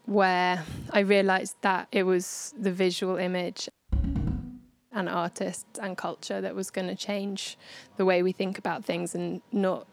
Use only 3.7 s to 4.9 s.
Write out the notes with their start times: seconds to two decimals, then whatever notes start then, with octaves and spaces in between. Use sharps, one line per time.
3.92 C#4
4.04 C#4
4.16 D#3
4.27 B3